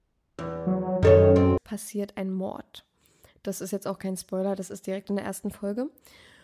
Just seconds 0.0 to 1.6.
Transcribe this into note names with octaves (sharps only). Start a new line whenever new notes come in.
E2
F#3
F#2 D#3 A4 C#5
C4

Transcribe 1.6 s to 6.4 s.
passiert ein Mord. Das ist jetzt auch kein Spoiler, das ist direkt in der ersten Folge.